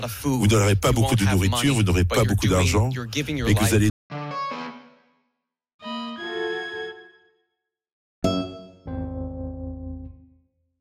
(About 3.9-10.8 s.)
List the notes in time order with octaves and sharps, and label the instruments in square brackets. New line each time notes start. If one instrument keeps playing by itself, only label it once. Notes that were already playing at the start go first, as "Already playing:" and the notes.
[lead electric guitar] D3
C#5
B3 G#4
[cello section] A#3 [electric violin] D#5 B5
[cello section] F4 F#4 A4 [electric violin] G#6
[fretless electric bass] F#2 [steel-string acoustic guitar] E5
[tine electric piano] G#1 E2 C4 C5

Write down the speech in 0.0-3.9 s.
Vous n'aurez pas beaucoup de nourriture, vous n'aurez pas beaucoup d'argent, mais que vous allez